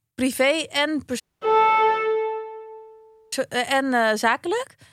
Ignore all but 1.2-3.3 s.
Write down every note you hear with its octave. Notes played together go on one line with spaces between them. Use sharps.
A4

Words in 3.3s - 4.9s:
eh, en eh, zakelijk.